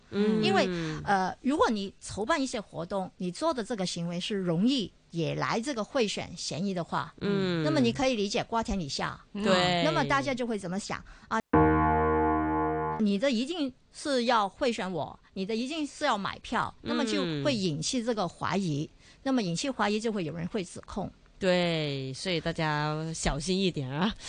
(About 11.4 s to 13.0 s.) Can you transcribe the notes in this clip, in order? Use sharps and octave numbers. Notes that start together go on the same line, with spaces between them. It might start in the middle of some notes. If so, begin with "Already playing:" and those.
D#2